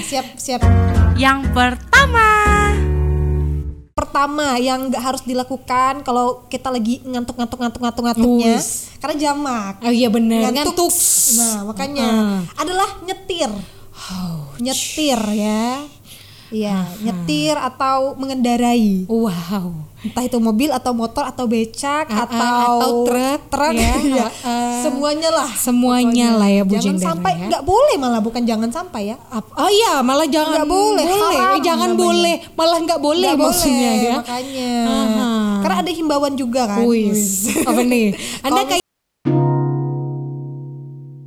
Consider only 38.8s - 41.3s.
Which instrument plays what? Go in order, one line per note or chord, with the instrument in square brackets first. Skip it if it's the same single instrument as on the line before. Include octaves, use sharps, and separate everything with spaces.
[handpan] C#3 B3 D#4 F4